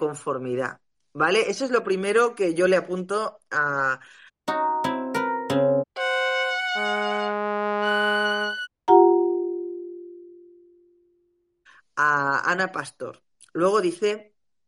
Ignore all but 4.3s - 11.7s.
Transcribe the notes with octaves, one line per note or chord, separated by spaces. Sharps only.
D#4 F#4
C4 E4
A#4 B4
C#3 C4
C5 F#5
G#3
F#6
F4 G4 F#5 A#5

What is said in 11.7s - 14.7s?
a Ana Pastor. Luego dice